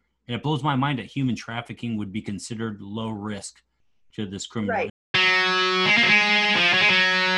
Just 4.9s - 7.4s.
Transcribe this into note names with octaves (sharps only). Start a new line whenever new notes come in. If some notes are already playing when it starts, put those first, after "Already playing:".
F#3
G#3
A#3
F#3
G#3
F3
F#3
G#3
F#3